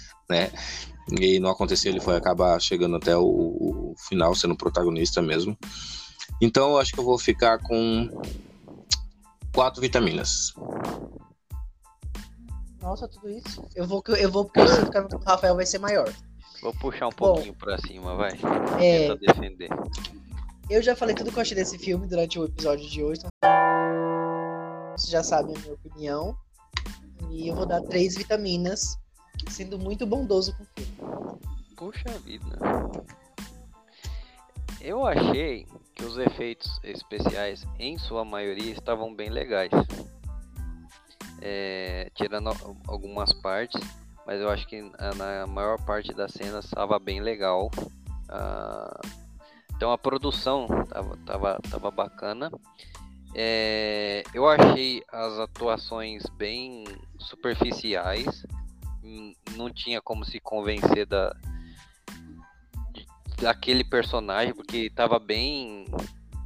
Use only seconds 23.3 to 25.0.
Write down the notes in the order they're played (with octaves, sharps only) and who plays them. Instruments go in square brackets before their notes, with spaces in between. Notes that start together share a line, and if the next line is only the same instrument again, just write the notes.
[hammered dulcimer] E3 F4 C#5 [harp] D5 G5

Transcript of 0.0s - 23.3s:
né? E não aconteceu, ele foi acabar chegando até o, o final, sendo protagonista mesmo. Então eu acho que eu vou ficar com quatro vitaminas. Nossa, tudo isso? Eu vou, eu vou porque eu sinto que a do Rafael vai ser maior. Vou puxar um pouquinho Bom, pra cima, vai. É... defender. Eu já falei tudo que eu achei desse filme durante o episódio de hoje, então